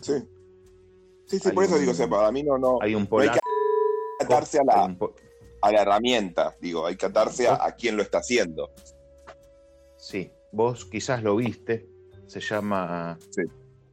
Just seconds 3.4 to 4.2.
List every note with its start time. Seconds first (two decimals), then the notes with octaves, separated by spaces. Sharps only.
3.42 B5
3.46 A4
3.49 G#4